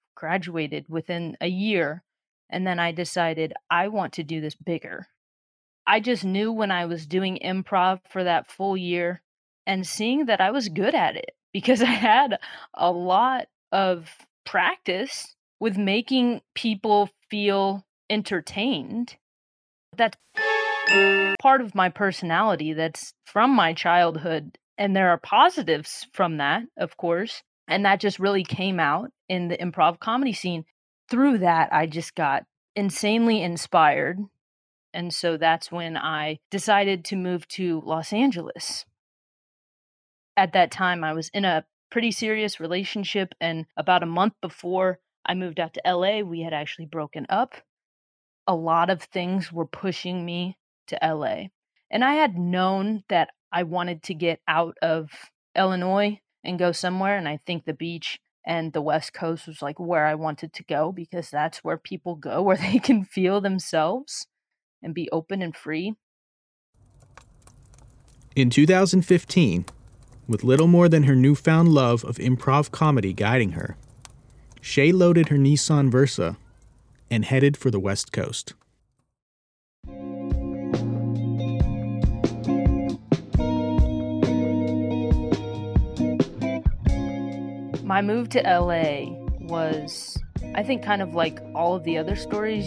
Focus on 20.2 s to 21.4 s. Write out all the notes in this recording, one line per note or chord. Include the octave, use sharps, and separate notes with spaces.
G#4 A4 C#5 A6
G3 D#4 A6 E7 F7